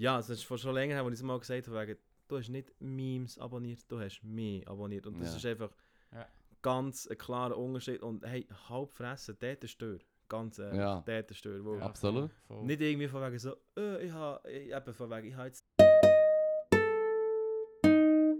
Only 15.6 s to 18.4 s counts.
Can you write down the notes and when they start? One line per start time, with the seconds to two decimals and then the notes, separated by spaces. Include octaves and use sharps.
15.79 D#5
16.03 D#5
16.72 A4
17.84 D#4